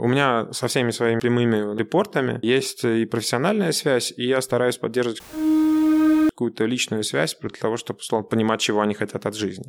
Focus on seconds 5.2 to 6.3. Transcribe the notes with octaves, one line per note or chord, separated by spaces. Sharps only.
D#4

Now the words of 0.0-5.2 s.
У меня со всеми своими прямыми репортами есть и профессиональная связь, и я стараюсь поддерживать